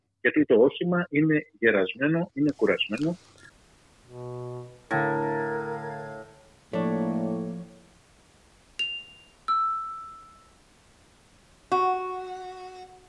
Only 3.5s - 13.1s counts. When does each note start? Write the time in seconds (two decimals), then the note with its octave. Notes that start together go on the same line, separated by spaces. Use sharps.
4.04 B2
4.91 A2 D3 A#4 F5 G#6
6.73 A2 F3 A3 A#3 D4 C#5
8.79 F7
9.48 E6
11.72 F#4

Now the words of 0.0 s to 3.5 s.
Γιατί το όχημα είναι γερασμένο, είναι κουρασμένο.